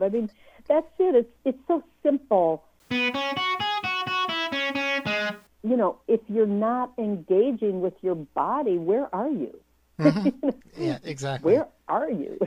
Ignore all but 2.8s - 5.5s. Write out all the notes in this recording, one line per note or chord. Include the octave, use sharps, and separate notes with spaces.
B3
C#4
F#4
G#4
F#4
F#4
E4
C#4
C#4
G#3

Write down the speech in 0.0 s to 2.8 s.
I mean, that's it. It's it's so simple.